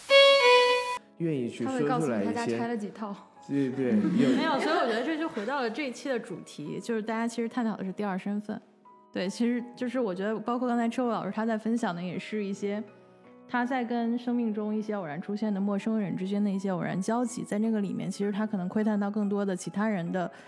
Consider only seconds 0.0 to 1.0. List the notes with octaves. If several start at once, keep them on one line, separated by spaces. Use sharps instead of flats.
C#5
B4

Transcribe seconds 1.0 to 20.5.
愿意去他说会告诉你他出来一些。家拆了几套。对对，有没有，所以我觉得这就回到了这一期的主题，就是大家其实探讨的是第二身份。对，其实就是我觉得，包括刚才车伟老师他在分享的，也是一些他在跟生命中一些偶然出现的陌生人之间的一些偶然交集，在那个里面，其实他可能窥探到更多的其他人的，